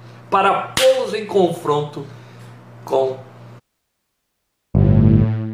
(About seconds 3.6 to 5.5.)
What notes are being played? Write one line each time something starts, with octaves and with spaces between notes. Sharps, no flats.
G1 A2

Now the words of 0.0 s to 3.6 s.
para pô-los em confronto com